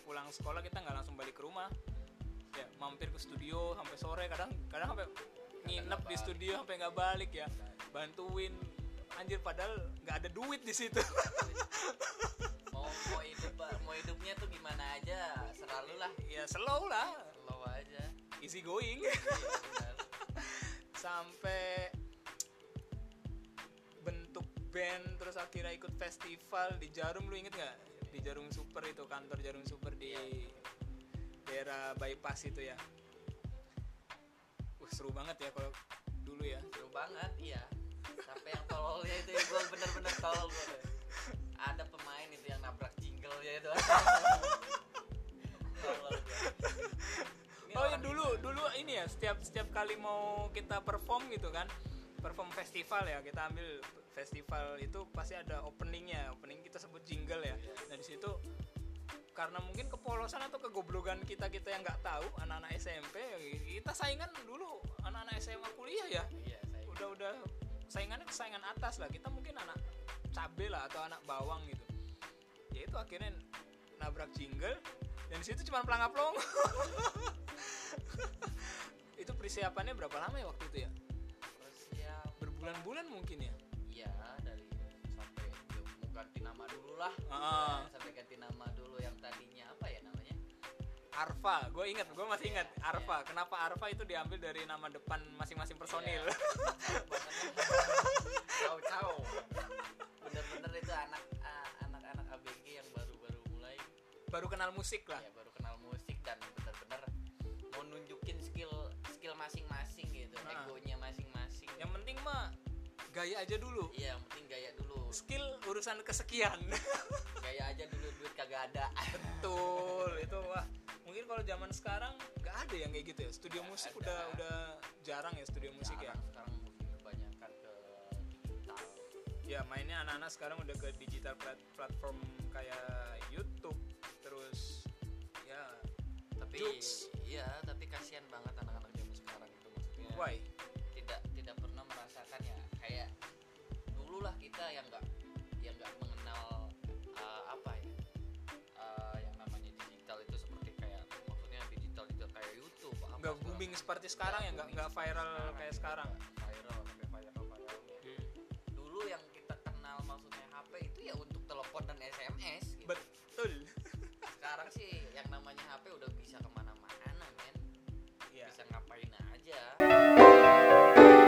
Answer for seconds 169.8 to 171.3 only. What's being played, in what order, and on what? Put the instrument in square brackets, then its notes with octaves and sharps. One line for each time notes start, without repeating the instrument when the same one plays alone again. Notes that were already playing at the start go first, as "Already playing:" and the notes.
Already playing: [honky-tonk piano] D4 F#4 [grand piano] D#5
[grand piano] E5
[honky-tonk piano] B3 D#4 G4 C5 [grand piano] F5
[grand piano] E5
C#5
[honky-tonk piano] B3 D4 F#4 A4 [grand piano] G#4
[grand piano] G4